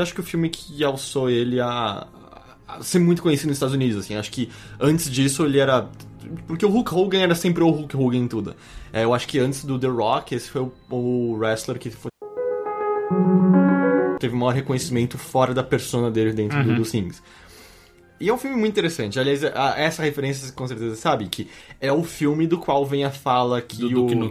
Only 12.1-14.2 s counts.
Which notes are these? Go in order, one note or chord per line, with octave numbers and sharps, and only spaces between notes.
G#4
B4
G#4
G#4
G#4
G#4
F#3
F#3
F#3
C#4
C#4
B4
F#4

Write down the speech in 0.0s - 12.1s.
acho que, o filme que alçou ele a, a ser muito conhecido nos Estados Unidos, assim. Acho que antes disso ele era... Porque o Hulk Hogan era sempre o Hulk Hogan em tudo. É, eu acho que antes do The Rock, esse foi o, o wrestler que foi-